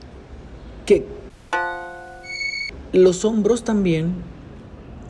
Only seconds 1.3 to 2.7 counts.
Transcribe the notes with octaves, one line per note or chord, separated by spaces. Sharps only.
F3 F#5
C#7